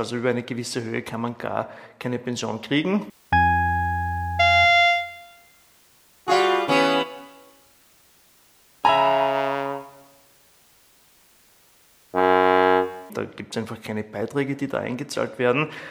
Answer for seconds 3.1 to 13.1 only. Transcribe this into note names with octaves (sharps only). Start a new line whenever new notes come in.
F2 G#5 G#6
F5
G3 F4 F#4 G#4
E3 B3 C#4
C#3 E5 G#5 A#5 B5
F#2